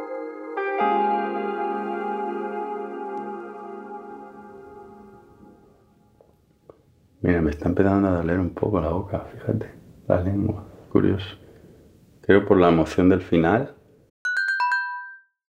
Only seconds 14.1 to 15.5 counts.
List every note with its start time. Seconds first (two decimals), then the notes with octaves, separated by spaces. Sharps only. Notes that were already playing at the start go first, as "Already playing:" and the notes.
14.25 F#6
14.37 G6
14.48 G6
14.60 B5
14.72 G6